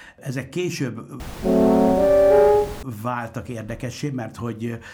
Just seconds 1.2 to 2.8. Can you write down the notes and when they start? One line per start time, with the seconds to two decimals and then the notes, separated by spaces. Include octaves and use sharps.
1.45 F#3 A3 C4
1.98 C#4 G4 D5
2.29 G#4